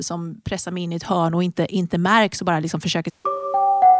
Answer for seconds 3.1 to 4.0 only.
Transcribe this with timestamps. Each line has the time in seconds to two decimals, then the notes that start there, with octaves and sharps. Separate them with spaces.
3.25 G4 C#5 D6
3.54 G5
3.82 F#5